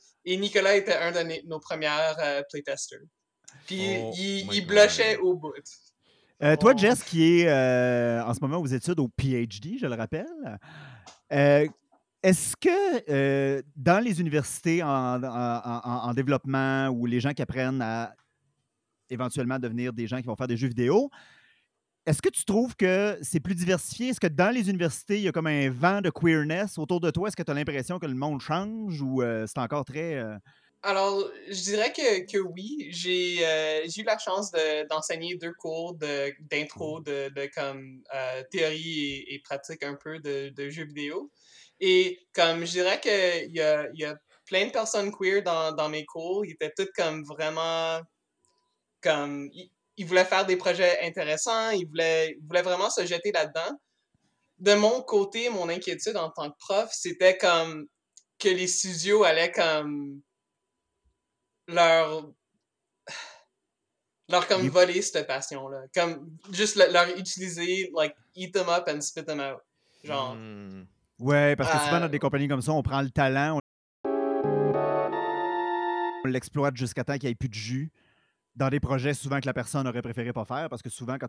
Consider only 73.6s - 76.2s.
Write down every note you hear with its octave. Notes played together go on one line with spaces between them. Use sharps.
C#4 E4 G4 G#4
D3 G#3 C4 G4 G#4
E4 F#4 A4 C#5 D#5
F4 A5 A#5